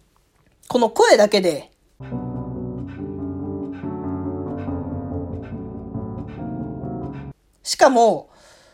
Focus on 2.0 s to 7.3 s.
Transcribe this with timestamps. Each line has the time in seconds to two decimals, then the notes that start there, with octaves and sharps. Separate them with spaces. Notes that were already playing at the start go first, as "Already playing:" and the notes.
Already playing: C2
2.11 B2 F#3 B3 D4
2.34 C2
2.55 B2 F#3 B3 D4
2.76 F#2
2.97 D3 G3
3.18 F#2
3.39 D3 G3
3.61 F#2
3.82 D3 F#3 A3
4.04 F#2
4.24 D3 F#3 A3
4.46 G1
4.67 F2 C#3
4.89 G1
5.10 F2 C#3
5.30 A1
5.52 A2 F#3
5.74 A1
5.94 A2 F#3
6.16 D2
6.37 C3 D#3 F#3 A#3
6.59 D2
6.80 C3 D#3 F#3 A#3
7.01 C#2